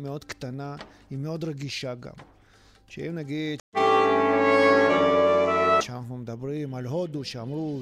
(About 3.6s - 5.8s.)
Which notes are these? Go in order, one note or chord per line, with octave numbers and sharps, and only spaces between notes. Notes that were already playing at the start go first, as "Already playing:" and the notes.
G2 E3 A3 C#4 G4
C#5
F#2 E3 A3 D5
E5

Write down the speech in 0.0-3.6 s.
מאוד קטנה, היא מאוד רגישה גם. שאם נגיד